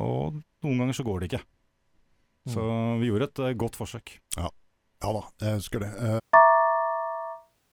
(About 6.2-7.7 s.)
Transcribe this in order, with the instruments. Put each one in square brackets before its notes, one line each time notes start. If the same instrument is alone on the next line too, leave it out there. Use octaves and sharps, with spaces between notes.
[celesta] E5 A#5 C#6 D6 A6